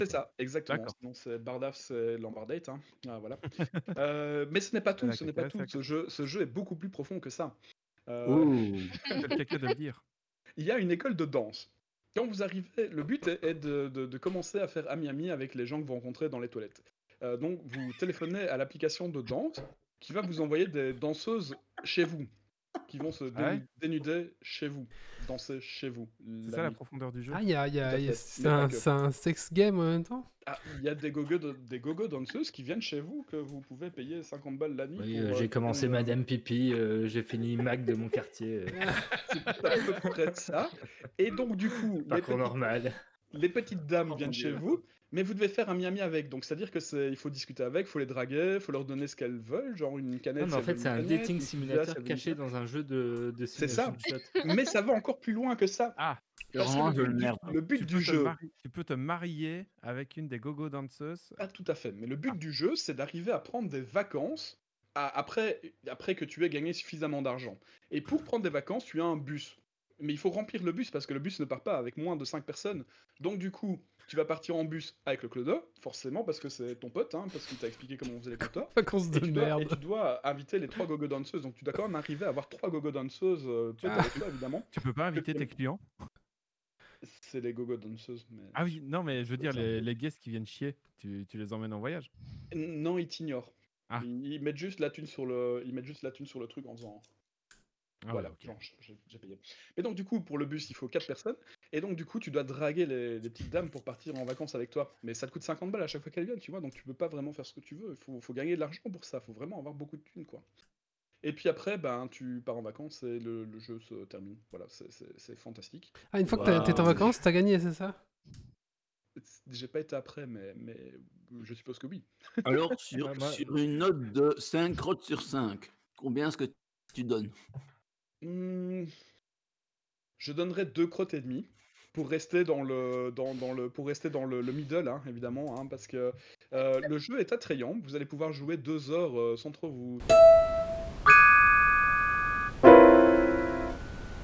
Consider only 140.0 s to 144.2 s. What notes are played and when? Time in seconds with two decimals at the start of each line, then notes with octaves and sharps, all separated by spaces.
140.09 E5
141.06 D6 D#6 F#6 G#6 C#7 D#7
142.63 C4 E4 F4 A#4 B4 C#5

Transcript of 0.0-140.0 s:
C'est ça, exactement. Sinon, c'est Bardaf, c'est Lambardate. Hein. Ah, voilà. Euh, mais ce n'est pas tout. Ce n'est pas tout. Ce jeu, ce jeu est beaucoup plus profond que ça. Euh, Oh de le dire. Il y a une école de danse. Quand vous arrivez, le but est, de commencer à faire ami-ami avec les gens que vous rencontrez dans les toilettes. Euh, donc, vous téléphonez à l'application de danse qui va vous envoyer des danseuses chez vous, qui vont se Ah ouais dénuder chez vous, danser chez vous. C'est la ça la profondeur du jeu. Ah, y a, y a- y a- c'est un, sex game en même temps? Ah, il y a des gogo, des gogo danseuses qui viennent chez vous que vous pouvez payer 50 balles la nuit. Oui, euh, euh, j'ai commencé euh, Madame Pipi, euh, j'ai fini Mac de mon quartier. euh, C'est à peu près de ça. Et donc, du coup, les parcours petites, normal. les petites dames Oh, viennent chez vous, mais vous devez faire un mi-ami avec. Donc, c'est-à-dire que c'est, il faut discuter avec, il faut les draguer, il faut leur donner ce qu'elles veulent, genre une canette. Non, mais en fait, c'est un canette, dating simulateur caché dans un jeu de, de C'est ça. Mais ça va encore plus loin que ça. Ah, C'est Parce que le but merde. Le but tu du jeu, tu peux te marier avec une des gogo danseuses. Pas tout à fait. Mais le but du jeu, c'est d'arriver à prendre des vacances à- après, après que tu aies gagné suffisamment d'argent. Et pour prendre des vacances, tu as un bus. Mais il faut remplir le bus parce que le bus ne part pas avec moins de 5 personnes. Donc du coup, tu vas partir en bus avec le clodo, forcément parce que c'est ton pote, hein, parce qu'il t'a expliqué comment on faisait les quotas. Vacances Et de tu, dois, et merde. tu dois inviter les trois gogo danseuses. Donc tu dois quand même arriver à avoir trois gogo danseuses euh, potes Ah. avec toi, évidemment. Tu peux pas inviter tes clients? C'est les gogo danseuses. Mais... Ah oui, non, mais je veux dire, les, les guests qui viennent chier, tu, tu les emmènes en voyage? Non, ils t'ignorent. Ah. Ils, ils mettent juste la thune sur le, ils mettent juste la thune sur le truc en faisant. Ah voilà, j'ai payé. Mais donc du coup, pour le bus, il faut 4 personnes. Et donc du coup, tu dois draguer les, les petites dames pour partir en vacances avec toi. Mais ça te coûte 50 balles à chaque fois qu'elles viennent, tu vois. Donc tu peux pas vraiment faire ce que tu veux. Il faut, faut gagner de l'argent pour ça. Il faut vraiment avoir beaucoup de thunes, quoi. Et puis après, ben, tu pars en vacances et le, le jeu se termine. Voilà, c'est- fantastique. Ah, une fois que t'as- t'es en vacances, t'as gagné, c'est ça? J'ai pas été après, mais, mais je suppose que oui. Alors, sur, Ouais, moi- sur une note de 5 crottes sur 5, combien est-ce que tu donnes? Hmm, Je donnerais deux crottes et demie pour rester dans le dans, dans le pour rester dans le, le middle hein, évidemment hein, parce que euh, le jeu est attrayant vous allez pouvoir jouer deux heures euh, sans trop vous